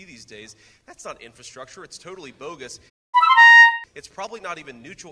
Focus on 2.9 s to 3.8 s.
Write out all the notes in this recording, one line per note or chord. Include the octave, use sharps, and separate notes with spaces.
B5
E6
C6
A#5